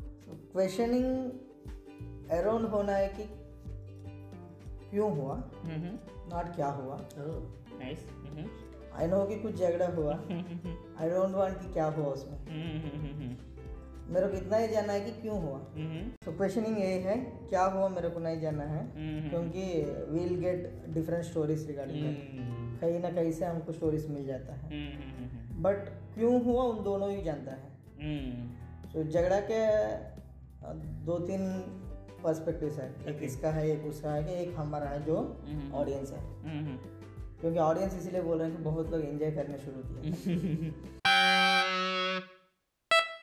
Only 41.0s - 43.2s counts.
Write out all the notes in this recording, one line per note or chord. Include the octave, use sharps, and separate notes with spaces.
F#3 G5
E5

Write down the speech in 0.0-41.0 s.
क्वेश्चनिंग अराउंड होना है कि क्यों हुआ? नॉट क्या हुआ? नाइस आई नो कि कुछ झगड़ा हुआ। आई डोंट वांट कि क्या हुआ उसमें। मेरे को इतना ही जानना है कि क्यों हुआ। तो क्वेश्चनिंग ये है क्या हुआ मेरे को नहीं जानना है क्योंकि we'll get different stories regarding कहीं ना कहीं से हमको स्टोरीज मिल जाता है। बट क्यों हुआ उन दोनों ही जानता है। तो झगड़ा के दो तीन पर्सपेक्टिव है। एक इसका है एक उसका है कि एक हमारा है जो ऑडियंस है। क्योंकि ऑडियंस इसीलिए बोल रहे हैं कि बहुत लोग एंजॉय करने शुरू किए।